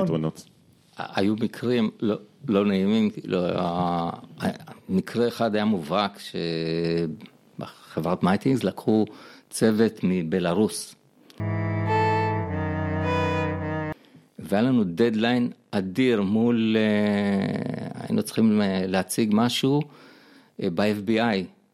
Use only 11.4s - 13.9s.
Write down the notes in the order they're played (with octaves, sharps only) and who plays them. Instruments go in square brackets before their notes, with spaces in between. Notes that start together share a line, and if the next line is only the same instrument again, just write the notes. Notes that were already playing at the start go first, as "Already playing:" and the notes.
Already playing: [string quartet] G#2 E3
A4
F#2 D#3
B4
D#3